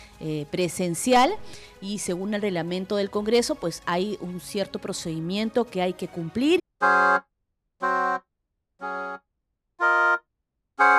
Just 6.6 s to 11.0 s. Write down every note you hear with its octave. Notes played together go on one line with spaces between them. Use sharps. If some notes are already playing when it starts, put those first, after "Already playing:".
F#3 C#4 G#4 C5
F#3 C4 F#4 C5
F#3 C#4 G#4
F4 A#4 D#5
C#4 G#4 C5 F#5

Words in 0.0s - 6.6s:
eh, presencial y según el reglamento del Congreso, pues hay un cierto procedimiento que hay que cumplir